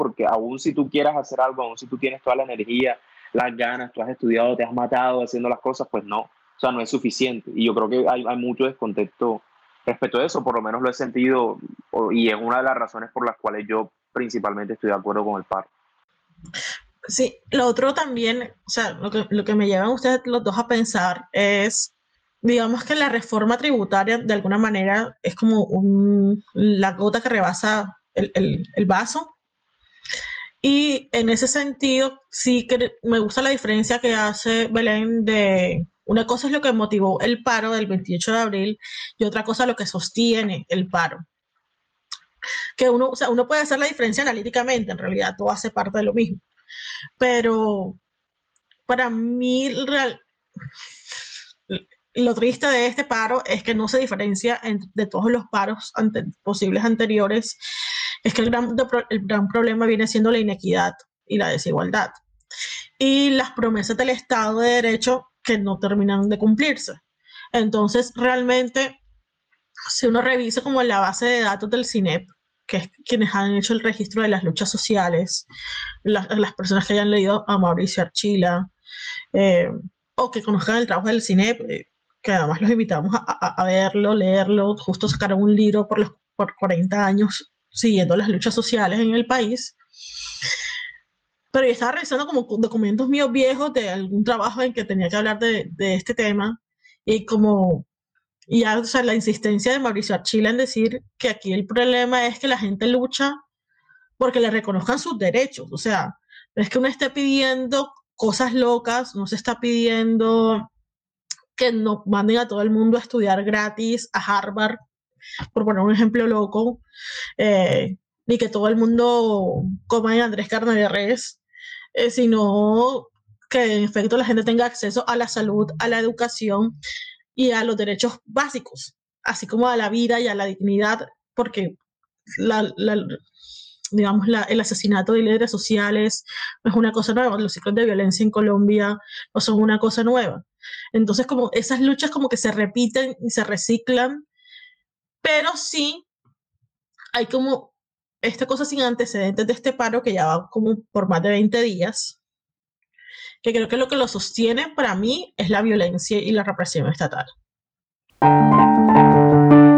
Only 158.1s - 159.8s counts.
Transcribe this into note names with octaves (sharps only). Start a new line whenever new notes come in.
D3 G5 A#5
A3
C6
D4 G5 A#5
A3
A5
D3 G5 A#5
D3
D3
D4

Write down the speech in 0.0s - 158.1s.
porque aún si tú quieras hacer algo, aún si tú tienes toda la energía, las ganas, tú has estudiado, te has matado haciendo las cosas, pues no, o sea, no es suficiente. Y yo creo que hay, hay mucho descontexto respecto a eso, por lo menos lo he sentido y es una de las razones por las cuales yo principalmente estoy de acuerdo con el paro. Sí, lo otro también, o sea, lo que, lo que me llevan ustedes los dos a pensar es, digamos que la reforma tributaria de alguna manera es como un, la gota que rebasa el, el vaso y en ese sentido, sí que me gusta la diferencia que hace Belén de una cosa es lo que motivó el paro del 28 de abril y otra cosa lo que sostiene el paro. Que uno, o sea, uno puede hacer la diferencia analíticamente, en realidad todo hace parte de lo mismo. Pero para mí, lo triste de este paro es que no se diferencia de todos los paros ante, posibles anteriores es que el gran, el gran problema viene siendo la inequidad y la desigualdad. Y las promesas del Estado de Derecho que no terminan de cumplirse. Entonces, realmente, si uno revisa como la base de datos del CINEP, que es quienes han hecho el registro de las luchas sociales, la, las personas que hayan leído a Mauricio Archila, eh, o que conozcan el trabajo del CINEP, eh, que además los invitamos a, a, a, verlo, leerlo, justo sacaron un libro por los por 40 años siguiendo las luchas sociales en el país. Pero yo estaba revisando como documentos míos viejos de algún trabajo en que tenía que hablar de, este tema y como y ya, o sea, la insistencia de Mauricio Archila en decir que aquí el problema es que la gente lucha porque le reconozcan sus derechos. O sea, es que uno esté pidiendo cosas locas, no se está pidiendo que no manden a todo el mundo a estudiar gratis a Harvard, por poner un ejemplo loco, eh, ni que todo el mundo coma en Andrés Carne de Res, eh, sino que en efecto la gente tenga acceso a la salud, a la educación y a los derechos básicos, así como a la vida y a la dignidad, porque la, digamos, el asesinato de líderes sociales no es una cosa nueva, los ciclos de violencia en Colombia no son una cosa nueva. Entonces, como esas luchas como que se repiten y se reciclan, pero sí hay como esta cosa sin antecedentes de este paro que ya va como por más de 20 días, que creo que lo que lo sostiene para mí es la violencia y la represión estatal.